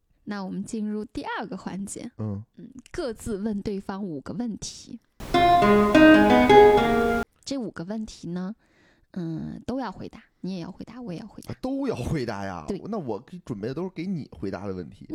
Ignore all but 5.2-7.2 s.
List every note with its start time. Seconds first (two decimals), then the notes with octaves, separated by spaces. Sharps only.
5.34 F4
5.62 G#3
5.95 D#4
6.14 G#3
6.30 B3
6.49 G#4
6.77 A#3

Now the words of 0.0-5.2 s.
那我们进入第二个环节，嗯嗯，各自问对方五个问题。